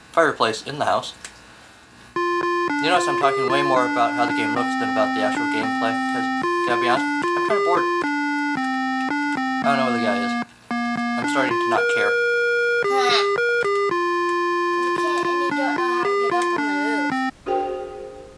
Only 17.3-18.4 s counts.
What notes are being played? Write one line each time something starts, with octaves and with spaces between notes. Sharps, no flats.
D4 F#4 G#4 A#4 C5 G5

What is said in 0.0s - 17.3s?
fireplace in the house. You notice I'm talking way more about how the game looks than about the actual gameplay, because, gotta be honest, I'm kind of bored. I don't know where the guy is. I'm starting to not care. Huh. You can't, and you don't know how to get up on the roof.